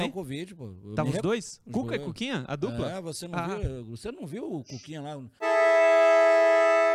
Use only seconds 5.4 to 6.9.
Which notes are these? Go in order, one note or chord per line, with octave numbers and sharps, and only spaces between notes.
E4 G#4 A4 E5 A5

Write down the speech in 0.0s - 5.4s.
tava com Covid, pô. Eu Tava os dois? Cuca e. Cuquinha? A dupla? É, você não, Ah. viu, você não viu o Cuquinha lá